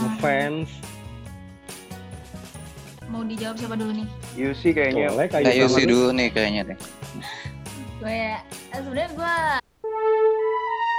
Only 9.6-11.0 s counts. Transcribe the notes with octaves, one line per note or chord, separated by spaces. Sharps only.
A4
B5
A#5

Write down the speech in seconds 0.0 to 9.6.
ngefans? Mau dijawab siapa dulu nih? Yusi kayaknya Boleh kayak sih dulu. nih kayaknya deh. Gue eh, sebenarnya gue